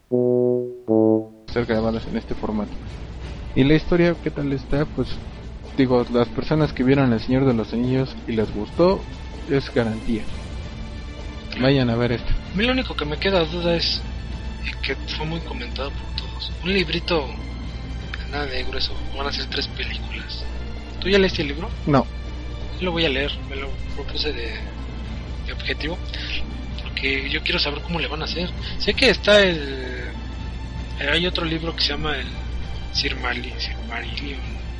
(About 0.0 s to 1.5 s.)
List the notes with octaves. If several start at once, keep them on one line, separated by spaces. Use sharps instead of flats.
B2
A2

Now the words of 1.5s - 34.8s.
ser grabadas en este formato. Y la historia, ¿qué tal está? Pues digo, las personas que vieron El Señor de los Anillos y les gustó, es garantía. Vayan a ver esto. A mí lo único que me queda duda es que fue muy comentado por todos. Un librito, nada de grueso, van a ser tres películas. ¿Tú ya leíste el libro? No, Yo lo voy a leer, me lo propuse de, de objetivo, porque yo quiero saber cómo le van a hacer. Sé que está el... eh, Hay otro libro que se llama el Silmarillion, Silmarillion,